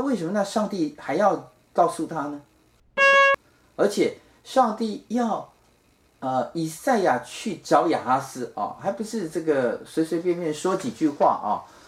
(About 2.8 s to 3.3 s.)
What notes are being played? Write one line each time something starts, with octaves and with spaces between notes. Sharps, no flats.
C#5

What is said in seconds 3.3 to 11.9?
而且上帝要。呃，以赛亚去找亚哈斯啊，还不是这个随随便便说几句话啊？